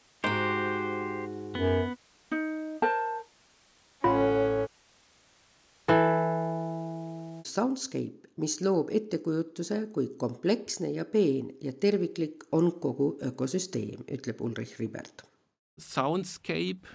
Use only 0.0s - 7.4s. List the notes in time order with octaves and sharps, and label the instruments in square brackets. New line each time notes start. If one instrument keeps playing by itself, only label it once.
[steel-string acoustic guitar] G#2 F#4 [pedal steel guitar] G4 C5
[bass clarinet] F#2 [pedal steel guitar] B3
[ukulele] D#4
A#4 C5 A5
[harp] A1 F#5 [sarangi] C#4 [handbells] F4 B5
[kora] E3 A4